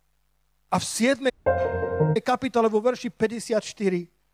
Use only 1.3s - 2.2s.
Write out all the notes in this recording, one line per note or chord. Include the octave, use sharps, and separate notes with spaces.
F2 C5 F5
A#4
F2
A#4
D#3 A#4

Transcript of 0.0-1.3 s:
A v 7.